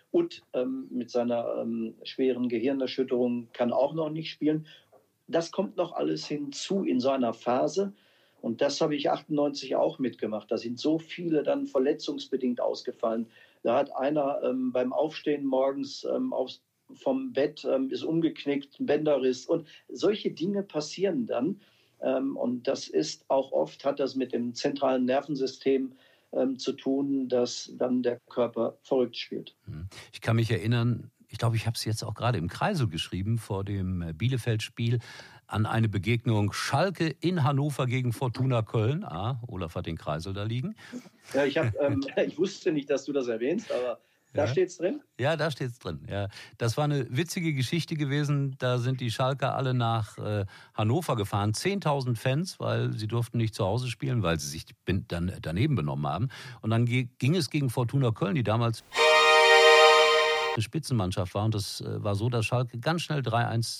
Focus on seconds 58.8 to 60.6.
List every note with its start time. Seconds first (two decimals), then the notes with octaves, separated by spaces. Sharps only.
58.95 G4 A#4 D#5 C6 A#6